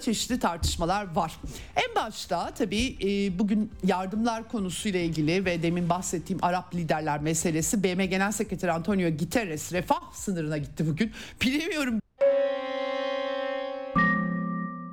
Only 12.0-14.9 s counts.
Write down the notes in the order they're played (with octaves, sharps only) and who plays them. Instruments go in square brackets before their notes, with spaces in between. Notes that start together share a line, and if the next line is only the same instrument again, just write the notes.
[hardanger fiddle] C4 C#4 [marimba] C#5
[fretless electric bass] F3 G#3 B3 [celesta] D6 A#6